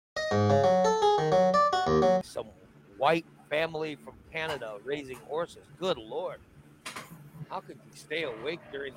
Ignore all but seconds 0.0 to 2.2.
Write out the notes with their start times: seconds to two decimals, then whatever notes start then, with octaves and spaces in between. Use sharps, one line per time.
0.17 D#5
0.31 G#2
0.50 C#3
0.64 F#3
0.85 A4
1.02 G#4
1.18 D#3
1.32 F#3
1.54 D5
1.73 F#4
1.87 D#2
2.02 F#3